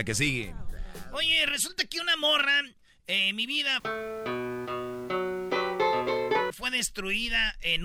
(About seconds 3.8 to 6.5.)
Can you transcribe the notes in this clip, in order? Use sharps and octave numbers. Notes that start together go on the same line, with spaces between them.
A3
B2
B2
F#3
F#3 G4 B4
A4 C5
B2
A4 C5
A4
F#3 B4